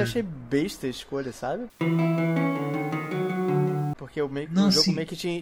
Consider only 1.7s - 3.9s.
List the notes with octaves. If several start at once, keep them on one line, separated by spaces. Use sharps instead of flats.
E3
E4
E3
C#4
D3
D#3
D#3
F#3
F#3
D3
D3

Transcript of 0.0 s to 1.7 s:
achei besta a escolha, sabe?